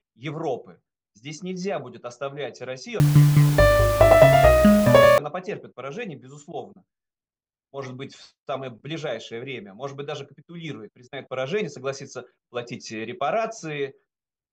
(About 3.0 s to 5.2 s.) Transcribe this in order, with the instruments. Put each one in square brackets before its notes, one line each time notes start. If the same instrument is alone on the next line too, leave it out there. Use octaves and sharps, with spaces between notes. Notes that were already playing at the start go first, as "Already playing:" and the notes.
Already playing: [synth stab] D3
D3
D3
[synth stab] G#1 [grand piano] D5
[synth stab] G#1
[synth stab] G#1 [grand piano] E5
[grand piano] E5
[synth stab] C#3 [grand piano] E5
[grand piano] F5
[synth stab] B1 [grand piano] D#5
[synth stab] G#3
[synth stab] B2 [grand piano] D5
[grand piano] C#5
D5